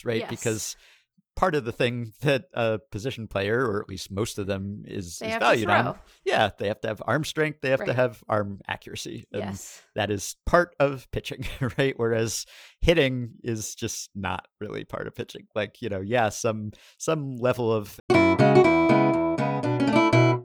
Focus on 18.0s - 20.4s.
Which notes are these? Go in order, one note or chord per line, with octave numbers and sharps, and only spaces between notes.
F#4
F#2 E4
C#3 G#3 F#4
F#4
E2 E4
C#3 G#3 B3
E2
C#3 G#3 B3
B2 D4
C#4
A3
D4
E4
B2 E4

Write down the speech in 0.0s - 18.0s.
right? Yes. Because part of the thing that a position player, or at least most of them, is, is valued on. Yeah, they have to have arm strength, they have right. to have arm accuracy. Yes. that is part of pitching, right? Whereas hitting is just not really part of pitching. Like, you know, yeah, some some level of